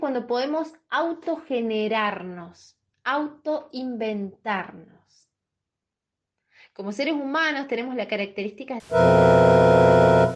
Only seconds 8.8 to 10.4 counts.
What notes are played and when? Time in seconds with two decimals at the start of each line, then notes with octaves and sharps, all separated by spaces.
8.92 F2 B2 F3 A#4 B4 E5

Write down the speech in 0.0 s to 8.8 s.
cuando podemos autogenerarnos, autoinventarnos. Como seres humanos tenemos la característica